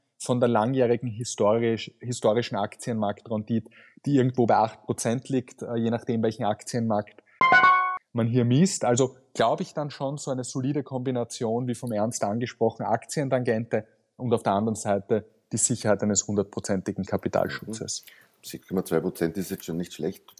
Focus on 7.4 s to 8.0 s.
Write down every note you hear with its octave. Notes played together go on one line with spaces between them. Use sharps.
C6
F#5
C#6